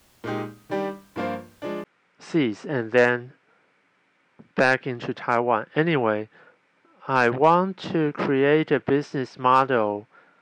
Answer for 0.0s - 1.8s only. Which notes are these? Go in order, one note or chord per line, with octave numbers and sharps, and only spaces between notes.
A#2 G#3 D#4 G4
D#3 G3 D4 G4
G2 F3 A#3 F4 C5
F3 G#3 D4